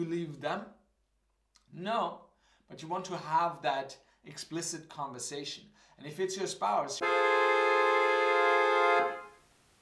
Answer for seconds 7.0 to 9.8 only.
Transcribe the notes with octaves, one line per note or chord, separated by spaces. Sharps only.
F4 G#4 A4 C5 F5 G#5